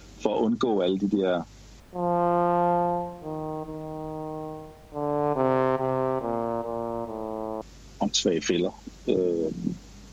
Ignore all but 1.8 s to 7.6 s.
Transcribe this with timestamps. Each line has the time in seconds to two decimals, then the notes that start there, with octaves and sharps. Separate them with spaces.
1.95 F3
3.23 D#3
3.66 D#3
4.93 D3
5.36 C3
5.78 C3
6.21 A#2
6.64 A#2
7.07 A2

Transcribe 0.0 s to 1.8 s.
for at undgå alle de der